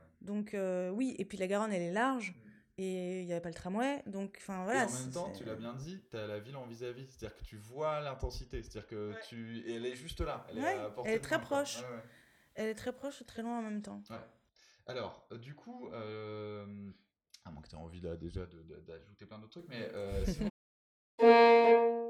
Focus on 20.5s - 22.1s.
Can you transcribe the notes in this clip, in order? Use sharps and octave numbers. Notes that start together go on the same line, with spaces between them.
A#3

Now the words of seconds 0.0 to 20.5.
Donc oui, et puis la Garonne, elle est large. Mm et il n'y avait pas le tramway. Donc, enfin voilà. Et en même temps, tu l'as bien dit, tu as la ville en vis-à-vis. C'est-à-dire que tu vois l'intensité. C'est-à-dire que tu. Et elle est juste là. Elle est, elle est très proche. elle est très proche et très loin en même temps. Alors, euh, du coup. Euh... À moins que tu aies envie là, déjà d'ajouter plein d'autres trucs, mais euh, sinon